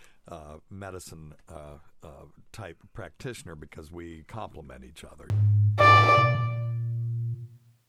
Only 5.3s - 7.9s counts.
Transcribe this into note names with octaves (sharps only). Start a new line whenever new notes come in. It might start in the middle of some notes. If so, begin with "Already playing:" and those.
Already playing: G#2
G#2 D5
A2
B2
A#2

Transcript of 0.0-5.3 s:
uh, medicine uh, uh, type practitioner because we complement each other.